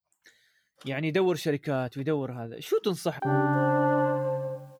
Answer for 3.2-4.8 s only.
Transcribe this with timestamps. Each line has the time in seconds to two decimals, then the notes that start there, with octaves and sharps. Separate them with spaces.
3.22 C#3 D4 G4 G5
3.54 C5